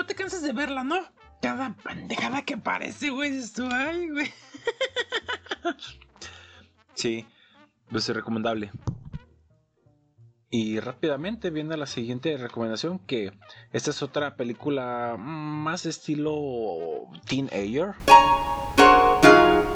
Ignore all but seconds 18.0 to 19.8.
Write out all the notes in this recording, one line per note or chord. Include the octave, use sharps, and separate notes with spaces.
C#5 G#5 A#5
F#4 G#4 A#4 C5 C#5 F#5
F#3 D#4 F4 G#4 F5